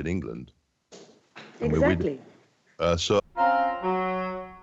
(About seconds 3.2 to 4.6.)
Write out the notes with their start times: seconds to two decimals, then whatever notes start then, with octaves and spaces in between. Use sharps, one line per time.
3.37 C4 C#4 F4 F5 A#5
3.83 F#3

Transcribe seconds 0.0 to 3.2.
in England. I mean, we- exactly. Uh, so